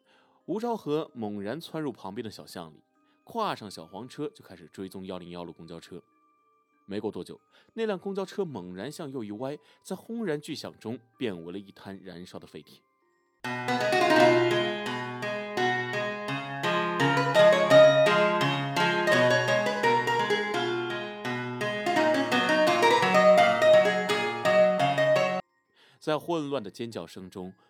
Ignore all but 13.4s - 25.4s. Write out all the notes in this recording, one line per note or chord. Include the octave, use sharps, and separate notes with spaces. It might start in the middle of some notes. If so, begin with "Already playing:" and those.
B2
B3
G#3
F#4
F4
D#4
B2 F4
G#3
B2
G#3
B2 F#4
G#3
C#3
F3 G#3
C#3 A#4
B4
F3 G#3 D#5
C#5
C#3 D#5
F3 G#3
C#3
F3 G#3
D#5
B2 C#5
C#5
G#3 C#5
B4
B2 A#4
A#4
G#3
G#4
B2 F4
G#3
B2
G#3
F4
A#2 D#4
C#4
F#3 B3
D#4
A#2 F4
A#4
B4
F#3
D#5
A#2 F5
D#5
F#3
G#4
A#2 G#4
F#3 D#5
C#3 F5
D#5
F#3 C#5